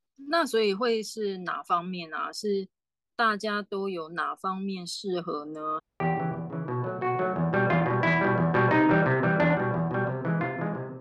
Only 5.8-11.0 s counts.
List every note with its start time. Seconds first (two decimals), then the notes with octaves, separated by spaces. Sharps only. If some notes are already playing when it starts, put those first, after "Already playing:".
6.00 E2 G4
6.17 C#3 E3
6.34 E2
6.50 C#3 E3
6.68 B2
6.84 F#3 A3
7.01 B2 F#4
7.19 F#3 A3
7.36 E2
7.53 B2 G3
7.70 E2 F4
7.86 B2 G3
8.03 E2 E4
8.21 B2 G3
8.38 E2
8.54 B2 G3
8.71 C3 D#4
8.89 E3 G3
9.06 C3
9.23 E3 G3
9.40 E2 D4
9.57 B2 G3
9.74 E2
9.91 B2 G3
10.07 C3
10.25 E3 G#3
10.41 C3 F4
10.59 E3 G#3
10.75 C3